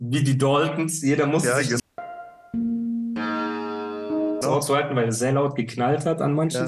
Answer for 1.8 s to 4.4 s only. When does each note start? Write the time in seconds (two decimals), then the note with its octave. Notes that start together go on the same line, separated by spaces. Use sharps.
1.98 F5
2.54 A#3
3.16 G#2
4.10 D#4